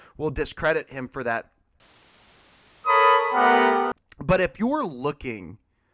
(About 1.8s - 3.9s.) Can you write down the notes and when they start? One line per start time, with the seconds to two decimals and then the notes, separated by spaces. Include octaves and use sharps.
2.86 A4 A#4 C#5 B5 D#6
3.35 A3 B3 G4 A#4 F#5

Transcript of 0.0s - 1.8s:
will discredit him for that.